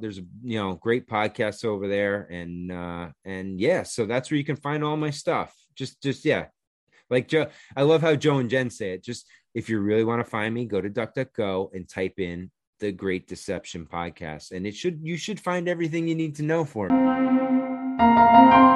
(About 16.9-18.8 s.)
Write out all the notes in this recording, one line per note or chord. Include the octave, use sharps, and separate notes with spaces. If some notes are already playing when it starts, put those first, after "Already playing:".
Already playing: C4 F5 A#5
A#3 F5 A#5
F5 A#5
C4 F5 A#5
G5 C6